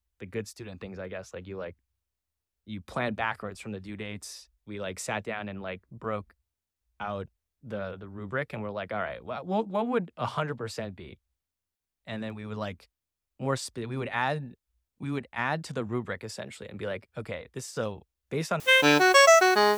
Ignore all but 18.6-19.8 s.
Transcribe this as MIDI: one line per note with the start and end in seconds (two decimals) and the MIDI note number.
18.68 18.80 72
18.83 18.99 50
19.00 19.13 66
19.14 19.27 73
19.27 19.37 76
19.41 19.54 66
19.55 19.72 56